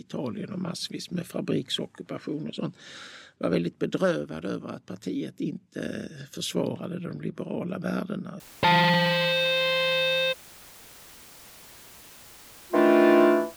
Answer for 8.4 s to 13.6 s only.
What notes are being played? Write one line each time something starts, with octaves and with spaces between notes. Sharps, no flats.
C5 A5
D#3 E3 A3 D4 F4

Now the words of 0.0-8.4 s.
Italien och massvis med fabriksockupation och sånt var väldigt bedrövad över att partiet inte försvarade de liberala värdena